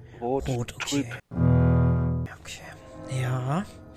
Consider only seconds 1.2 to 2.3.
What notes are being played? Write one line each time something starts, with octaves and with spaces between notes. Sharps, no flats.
E2 B2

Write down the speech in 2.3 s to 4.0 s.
okay. Ja.